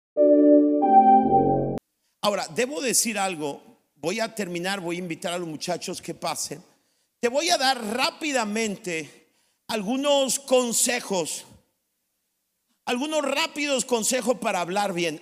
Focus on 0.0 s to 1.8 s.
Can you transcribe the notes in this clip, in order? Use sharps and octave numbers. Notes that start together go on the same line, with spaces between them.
D4 F#4 A4 D5
A3 C4 G4 G5
F#1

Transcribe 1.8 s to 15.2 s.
Ahora, debo decir algo. Voy a terminar, voy a invitar a los muchachos que pasen. Te voy a dar rápidamente algunos consejos, algunos rápidos consejos para hablar bien.